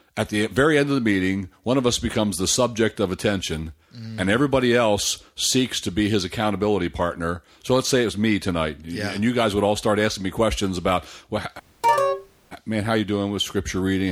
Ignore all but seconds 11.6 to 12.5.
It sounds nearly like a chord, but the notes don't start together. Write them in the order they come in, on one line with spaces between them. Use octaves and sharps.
A#4 D5 G4 C#5